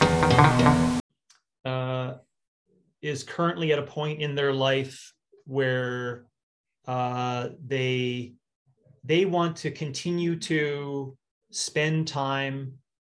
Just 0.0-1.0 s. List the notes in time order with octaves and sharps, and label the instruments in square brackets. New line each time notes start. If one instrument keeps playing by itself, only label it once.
[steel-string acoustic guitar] E2 [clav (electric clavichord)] D#3
[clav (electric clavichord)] D#3
[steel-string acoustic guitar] B2
[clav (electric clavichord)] D3
D#3
[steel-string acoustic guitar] E2
[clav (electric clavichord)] D3